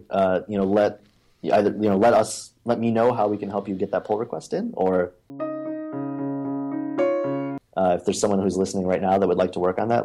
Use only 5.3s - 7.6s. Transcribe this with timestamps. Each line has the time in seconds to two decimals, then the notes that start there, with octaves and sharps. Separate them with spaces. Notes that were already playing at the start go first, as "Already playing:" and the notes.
Already playing: C#3
5.39 D#4 D#5
5.65 D#4
5.92 C#3
6.18 C#3
6.45 C#3
6.72 D#4
6.98 F4 C#5
7.24 C#3